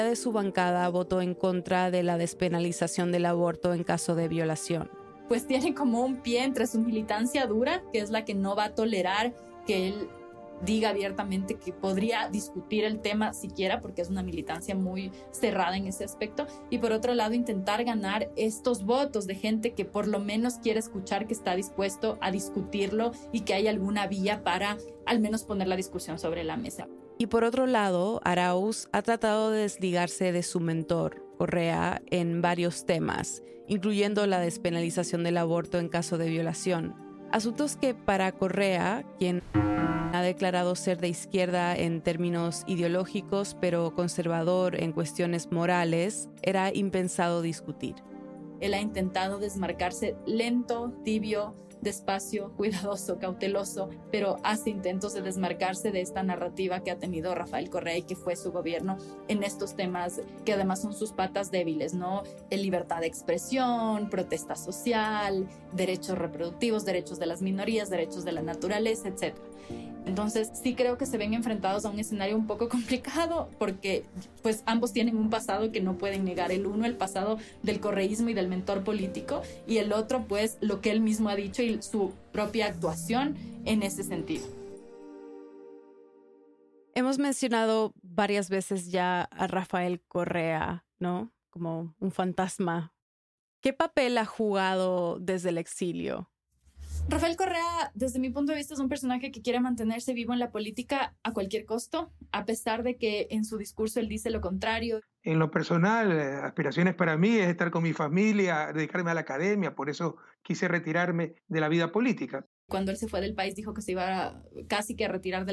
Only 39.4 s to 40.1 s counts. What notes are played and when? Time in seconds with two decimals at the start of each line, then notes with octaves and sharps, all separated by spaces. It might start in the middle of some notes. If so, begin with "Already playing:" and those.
39.54 G#2
39.78 E3